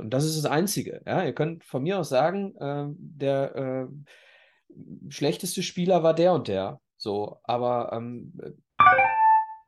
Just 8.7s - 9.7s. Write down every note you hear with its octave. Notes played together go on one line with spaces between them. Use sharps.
D6
F#5
C5
G5
A5